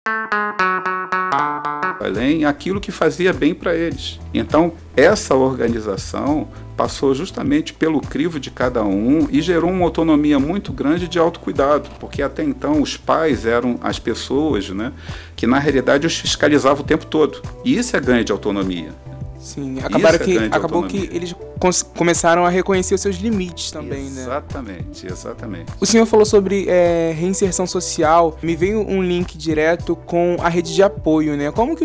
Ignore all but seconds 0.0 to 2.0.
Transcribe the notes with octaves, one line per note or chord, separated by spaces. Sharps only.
A3
G#3
F#3
F#3
F#3
C#3
D3
D3
F#3